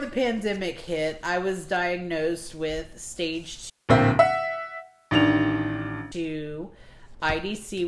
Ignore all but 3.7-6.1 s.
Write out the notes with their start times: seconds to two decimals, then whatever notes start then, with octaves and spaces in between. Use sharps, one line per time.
3.89 D1 A#1 A#3 C4 E5
4.19 E5 F#5
5.11 A1 D#3 D4 F7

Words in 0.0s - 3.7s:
the pandemic hit, I was diagnosed with stage